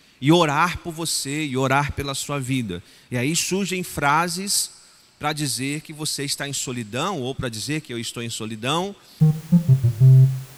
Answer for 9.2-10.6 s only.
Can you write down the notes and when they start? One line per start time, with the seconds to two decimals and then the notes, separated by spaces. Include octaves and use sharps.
9.21 D#3
9.52 F3
9.68 C3
9.83 A#2
10.00 C3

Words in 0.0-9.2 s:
e orar por você e orar pela sua vida. E aí surgem frases para dizer que você está em solidão, ou para dizer que eu estou em solidão,